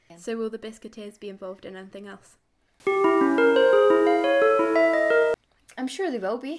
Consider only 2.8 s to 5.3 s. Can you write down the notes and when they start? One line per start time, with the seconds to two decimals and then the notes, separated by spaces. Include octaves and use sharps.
2.87 G4
3.04 E4
3.21 C#4
3.38 A#4
3.56 C5
3.73 G#4
3.90 E4
4.07 F5
4.24 C#5
4.42 A4
4.59 E4
4.76 E5
4.93 D#5
5.10 A#4